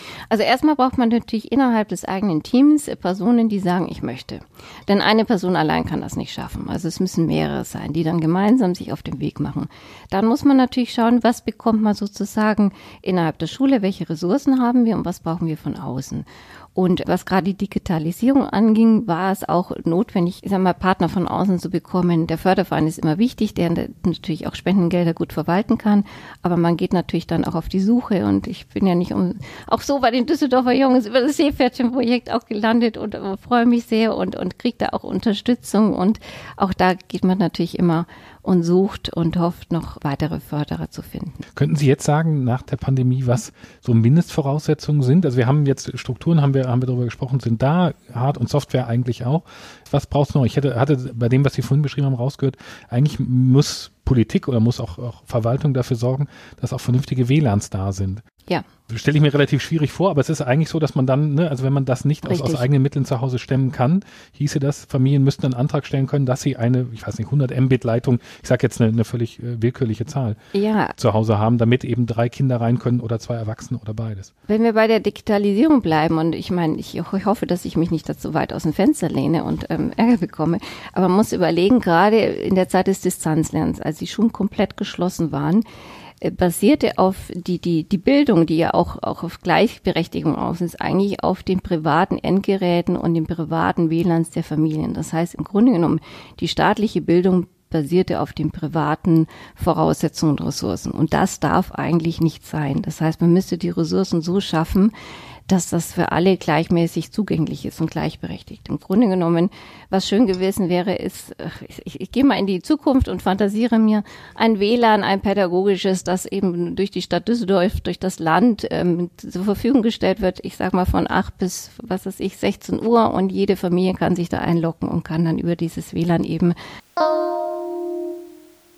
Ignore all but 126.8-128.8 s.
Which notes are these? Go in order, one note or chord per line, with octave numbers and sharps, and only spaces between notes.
D#4 F4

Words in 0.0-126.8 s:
Also erstmal braucht man natürlich innerhalb des eigenen Teams Personen, die sagen, ich möchte. Denn eine Person allein kann das nicht schaffen. Also es müssen mehrere sein, die dann gemeinsam sich auf den Weg machen. Dann muss man natürlich schauen, was bekommt man sozusagen innerhalb der Schule, welche Ressourcen haben wir und was brauchen wir von außen. Und was gerade die Digitalisierung anging, war es auch notwendig, ich sag mal, Partner von außen zu bekommen. Der Förderverein ist immer wichtig, der natürlich auch Spendengelder gut verwalten kann. Aber man geht natürlich dann auch auf die Suche. Und ich bin ja nicht um, auch so bei den Düsseldorfer Jungs über das Seepferdchenprojekt auch gelandet und äh, freue mich sehr und, und kriege da auch Unterstützung. Und auch da geht man natürlich immer und sucht und hofft, noch weitere Förderer zu finden. Könnten Sie jetzt sagen, nach der Pandemie, was so Mindestvoraussetzungen sind? Also wir haben jetzt Strukturen, haben wir, haben wir darüber gesprochen, sind da, Hard- und Software eigentlich auch. Was brauchst du noch? Ich hätte, hatte bei dem, was Sie vorhin beschrieben haben, rausgehört, eigentlich muss Politik oder muss auch, auch Verwaltung dafür sorgen, dass auch vernünftige WLANs da sind. Ja. Stelle ich mir relativ schwierig vor, aber es ist eigentlich so, dass man dann, ne, also wenn man das nicht aus, aus, eigenen Mitteln zu Hause stemmen kann, hieße das, Familien müssten einen Antrag stellen können, dass sie eine, ich weiß nicht, 100 Mbit Leitung, ich sage jetzt eine, eine völlig äh, willkürliche Zahl, ja. zu Hause haben, damit eben drei Kinder rein können oder zwei Erwachsene oder beides. Wenn wir bei der Digitalisierung bleiben und ich meine, ich, ich hoffe, dass ich mich nicht dazu weit aus dem Fenster lehne und ähm, Ärger bekomme, aber man muss überlegen, gerade in der Zeit des Distanzlernens, als die Schulen komplett geschlossen waren, äh, basierte auf die, die, die Bildung, die ja auch, auch auf Gleichberechtigung aus ist, eigentlich auf den privaten Endgeräten und den privaten WLANs der Familien. Das heißt, im Grunde genommen, die staatliche Bildung basierte auf den privaten Voraussetzungen und Ressourcen. Und das darf eigentlich nicht sein. Das heißt, man müsste die Ressourcen so schaffen, dass das für alle gleichmäßig zugänglich ist und gleichberechtigt. Im Grunde genommen, was schön gewesen wäre, ist, ich, ich gehe mal in die Zukunft und fantasiere mir ein WLAN, ein pädagogisches, das eben durch die Stadt Düsseldorf, durch das Land ähm, zur Verfügung gestellt wird. Ich sage mal von acht bis, was weiß ich, 16 Uhr und jede Familie kann sich da einloggen und kann dann über dieses WLAN eben